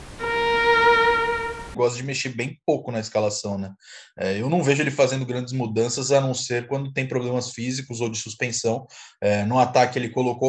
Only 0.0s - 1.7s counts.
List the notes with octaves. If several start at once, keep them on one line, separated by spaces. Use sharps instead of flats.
A#4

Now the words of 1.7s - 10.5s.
gosta de mexer bem pouco na escalação, né? É, eu não vejo ele fazendo grandes mudanças, a não ser quando tem problemas físicos ou de suspensão. É, no ataque ele colocou